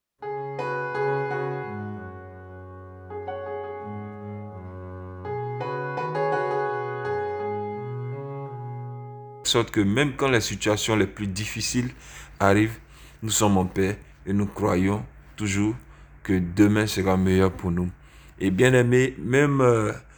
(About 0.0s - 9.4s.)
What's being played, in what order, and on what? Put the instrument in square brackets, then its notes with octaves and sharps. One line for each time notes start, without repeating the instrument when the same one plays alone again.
[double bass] C#3 [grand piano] G#4
[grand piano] F#4 B4
[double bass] C#3 [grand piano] G#4
[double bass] C#3 [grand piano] F#4
[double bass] G#2
F#2
[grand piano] G#4
C#5 F#5
G#4
G#4
[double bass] G#2
G#2
F#2
[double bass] B2 [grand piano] G#4
[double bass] C#3 [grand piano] F#4 B4
[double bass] D#3 [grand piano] F#4 B4
[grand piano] G#4 C#5
[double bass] C#3 [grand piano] F#4 B4
[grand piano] G#4
[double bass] B2
[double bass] F#2 [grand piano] G#4
[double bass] G#2 [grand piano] G#4
[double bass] B2
C#3
B2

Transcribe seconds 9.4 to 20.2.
sorte que même quand les situations les plus difficiles arrivent, nous sommes en paix et nous croyons toujours que demain sera meilleur pour nous. Et bien aimé, même euh,